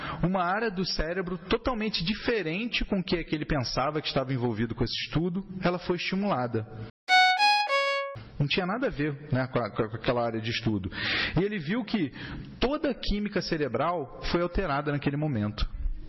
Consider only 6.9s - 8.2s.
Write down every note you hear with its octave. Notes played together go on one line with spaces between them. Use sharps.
F#5
G#5
C#5